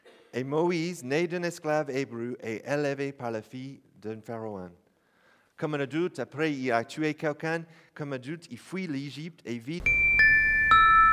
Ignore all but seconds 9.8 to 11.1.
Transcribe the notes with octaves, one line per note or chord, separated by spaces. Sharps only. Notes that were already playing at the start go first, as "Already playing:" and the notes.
D7
A6
E6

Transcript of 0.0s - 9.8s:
Et Moïse, né d'un esclave hébreu, est élevé par la fille d'un pharaon. Comme un adulte, après il a tué quelqu'un, comme adulte, il fuit l'Égypte et vit